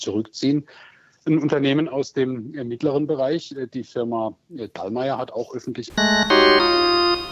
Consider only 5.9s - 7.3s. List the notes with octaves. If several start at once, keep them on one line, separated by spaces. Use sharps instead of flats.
G#3 A3 F#6 A#6
D#4 F#4 G4 C#5 C6
F4 D#6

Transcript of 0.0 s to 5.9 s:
zurückziehen ein Unternehmen aus dem äh, mittleren Bereich, äh, die Firma äh, Dallmayr, hat auch öffentlich